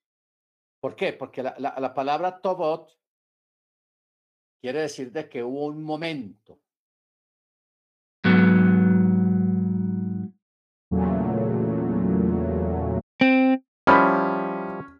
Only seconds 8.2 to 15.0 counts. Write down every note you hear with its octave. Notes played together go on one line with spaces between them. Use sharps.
G#2 F#3 B3
E2 A#2 C#3 F#3 A3
C4
F3 G3 C#4 E4 B5 F6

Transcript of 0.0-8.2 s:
¿Por qué? Porque la, la, palabra tobot quiere decir de que hubo un momento.